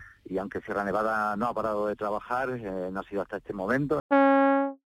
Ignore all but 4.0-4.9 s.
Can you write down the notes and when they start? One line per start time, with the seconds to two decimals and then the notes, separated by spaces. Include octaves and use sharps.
4.12 C#4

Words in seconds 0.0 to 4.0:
y aunque Sierra Nevada no ha parado de trabajar, no ha sido hasta este momento